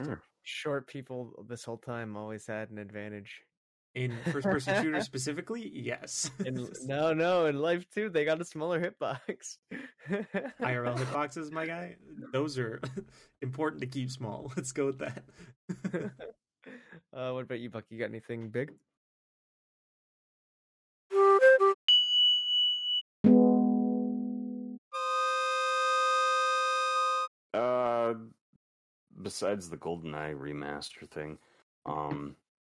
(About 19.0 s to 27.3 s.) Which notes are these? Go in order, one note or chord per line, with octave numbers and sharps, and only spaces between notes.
G4
C5
G4
F#7
G#3 B3
C5 D#6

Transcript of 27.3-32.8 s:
Uh, besides the GoldenEye remaster thing, um,